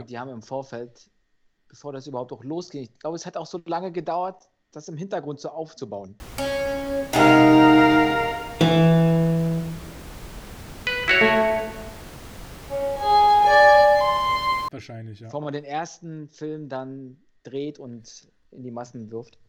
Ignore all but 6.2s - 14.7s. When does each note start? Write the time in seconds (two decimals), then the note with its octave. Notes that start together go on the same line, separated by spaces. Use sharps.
6.38 C#4
7.13 C3 G#3 D#4 A#4 F5 F#5
8.61 E3
10.87 B4
11.08 E4 F#4 C#5
11.21 A3
12.69 C#4
12.98 G#4 G#5
13.41 D5 G#5
13.97 C6